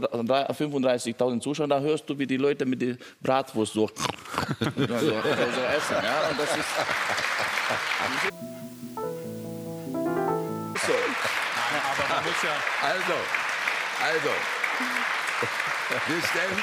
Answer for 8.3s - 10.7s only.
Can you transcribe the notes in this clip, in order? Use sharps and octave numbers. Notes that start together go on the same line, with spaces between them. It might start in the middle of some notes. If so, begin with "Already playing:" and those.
Already playing: F3 E4
B2
B2
B2
A4
E3 B4
A2
E3
E3
C3
E4
E3 F4
G4
E3 A4
A2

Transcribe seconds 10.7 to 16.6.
ist so. Aber man muss ja, Also, also, wir stellen